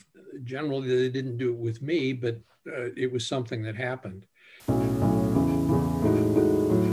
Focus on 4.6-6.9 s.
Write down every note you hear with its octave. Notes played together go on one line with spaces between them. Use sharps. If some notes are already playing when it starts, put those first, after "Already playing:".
B1 A2 F#3 C#4
B1 A2 F#3 C#4
E2 C#3 E3
E2 C#3 E3
A2 G#3 D#4 F#4
A2 G#3 D#4 F#4
A2 F#3